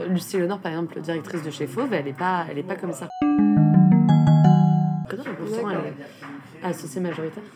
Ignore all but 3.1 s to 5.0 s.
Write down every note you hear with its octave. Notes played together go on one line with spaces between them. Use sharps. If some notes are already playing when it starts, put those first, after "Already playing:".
Already playing: F#5
D4
G#3
D#3
F#3
A#3
D#3 G#5
D#3 G#5
F#3 F#5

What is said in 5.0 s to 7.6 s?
priseur, pourtant elle est associée majoritaire.